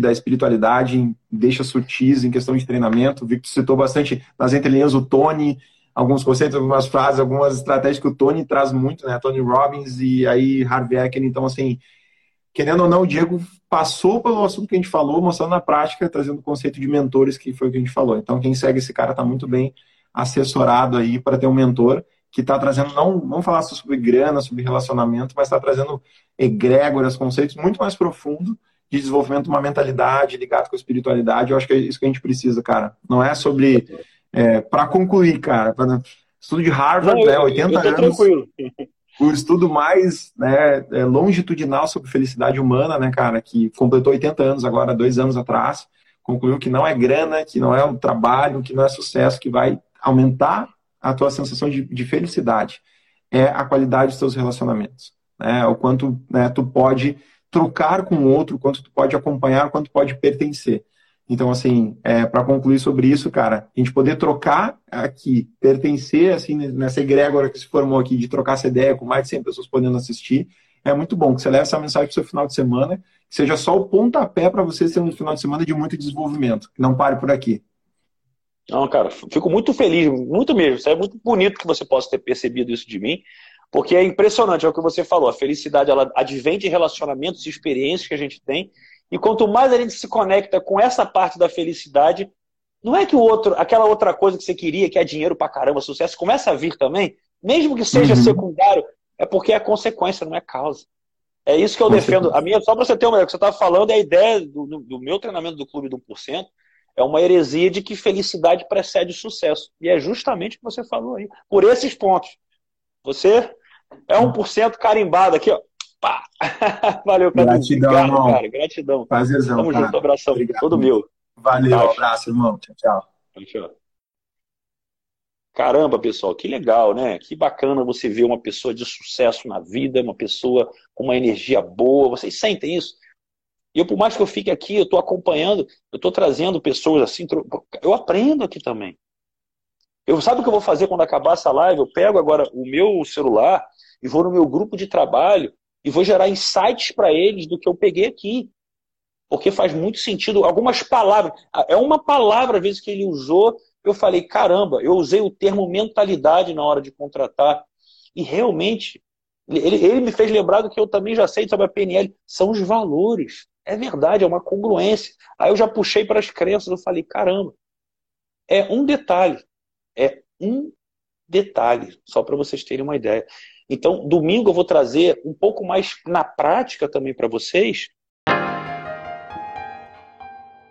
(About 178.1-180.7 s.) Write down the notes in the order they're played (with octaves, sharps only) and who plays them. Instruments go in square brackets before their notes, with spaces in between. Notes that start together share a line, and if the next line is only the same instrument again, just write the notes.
[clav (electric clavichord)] D#3 G3 C4 F4 G#4 [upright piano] G5
[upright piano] F5
F5
D#5
F5
G#5
G5
G5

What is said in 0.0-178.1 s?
da espiritualidade, deixa sutis em questão de treinamento. Vi que tu citou bastante nas entrelinhas o Tony, alguns conceitos, algumas frases, algumas estratégias que o Tony traz muito, né? Tony Robbins e aí Harvey Ecker. Então, assim, querendo ou não, o Diego passou pelo assunto que a gente falou, mostrando na prática, trazendo o conceito de mentores, que foi o que a gente falou. Então, quem segue esse cara está muito bem assessorado aí para ter um mentor que está trazendo, não vamos falar sobre grana, sobre relacionamento, mas está trazendo egrégoras, conceitos muito mais profundos de desenvolvimento de uma mentalidade ligada com a espiritualidade. Eu acho que é isso que a gente precisa, cara. Não é sobre. É, para concluir, cara, pra, estudo de Harvard, não, né, 80 eu anos. Tranquilo. O estudo mais né, é, longitudinal sobre felicidade humana, né, cara, que completou 80 anos agora, dois anos atrás, concluiu que não é grana, que não é um trabalho, que não é sucesso que vai aumentar a tua sensação de, de felicidade, é a qualidade dos teus relacionamentos. Né? O quanto né, tu pode trocar com o outro, quanto tu pode acompanhar, quanto pode pertencer. Então, assim, é, para concluir sobre isso, cara, a gente poder trocar aqui, pertencer, assim, nessa egrégora que se formou aqui, de trocar essa ideia com mais de 100 pessoas podendo assistir, é muito bom. Que você leve essa mensagem para o seu final de semana, que seja só o pontapé para você ser um final de semana de muito desenvolvimento. Não pare por aqui. Não, cara, fico muito feliz, muito mesmo. Isso é muito bonito que você possa ter percebido isso de mim, porque é impressionante, é o que você falou. A felicidade ela advém de relacionamentos e experiências que a gente tem. E quanto mais a gente se conecta com essa parte da felicidade, não é que o outro, aquela outra coisa que você queria, que é dinheiro pra caramba, sucesso, começa a vir também, mesmo que seja uhum. secundário, é porque é consequência, não é causa. É isso que eu defendo. A minha, só para você ter uma ideia, o que você estava falando é a ideia do, do, do meu treinamento do Clube do 1%, é uma heresia de que felicidade precede sucesso. E é justamente o que você falou aí. Por esses pontos. Você é 1% carimbado aqui, ó. Pá. Valeu, Cadu. Gratidão, Obrigado, irmão. cara. Gratidão. Prazerzão, Tamo cara. junto, abração. Obrigado. Todo meu. Valeu, um abraço, irmão. Tchau, tchau. Tchau. Caramba, pessoal, que legal, né? Que bacana você ver uma pessoa de sucesso na vida, uma pessoa com uma energia boa. Vocês sentem isso? E eu, por mais que eu fique aqui, eu estou acompanhando, eu estou trazendo pessoas assim, eu aprendo aqui também. Eu sabe o que eu vou fazer quando acabar essa live? Eu pego agora o meu celular e vou no meu grupo de trabalho e vou gerar insights para eles do que eu peguei aqui. Porque faz muito sentido. Algumas palavras. É uma palavra, às vezes, que ele usou. Eu falei, caramba, eu usei o termo mentalidade na hora de contratar. E realmente, ele, ele me fez lembrar do que eu também já sei sobre a PNL. São os valores. É verdade, é uma congruência. Aí eu já puxei para as crenças, eu falei, caramba, é um detalhe. É um detalhe, só para vocês terem uma ideia. Então, domingo eu vou trazer um pouco mais na prática também para vocês